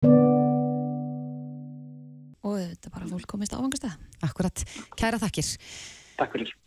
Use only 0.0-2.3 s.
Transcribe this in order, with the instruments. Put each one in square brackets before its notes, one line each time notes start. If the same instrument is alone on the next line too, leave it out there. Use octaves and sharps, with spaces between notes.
[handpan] D3 B3 D5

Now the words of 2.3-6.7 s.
Og þetta bara fólk komist ávangast það. Akkurat. Kæra þakkir. Takk fyrir.